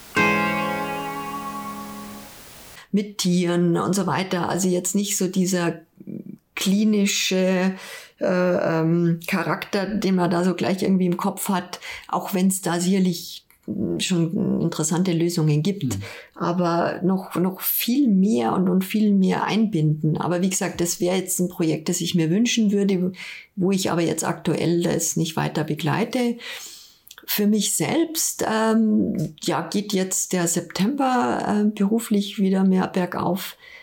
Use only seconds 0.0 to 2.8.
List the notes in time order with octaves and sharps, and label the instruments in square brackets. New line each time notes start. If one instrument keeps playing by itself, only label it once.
[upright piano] G#2 E3 [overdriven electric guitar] C#4 [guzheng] C5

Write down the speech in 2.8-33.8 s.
mit Tieren und so weiter. Also jetzt nicht so dieser klinische äh, ähm, Charakter, den man da so gleich irgendwie im Kopf hat, auch wenn es da sicherlich schon interessante Lösungen gibt, mhm. aber noch, noch viel mehr und, und viel mehr einbinden. Aber wie gesagt, das wäre jetzt ein Projekt, das ich mir wünschen würde, wo ich aber jetzt aktuell das nicht weiter begleite. Für mich selbst, ähm, ja, geht jetzt der September äh, beruflich wieder mehr bergauf.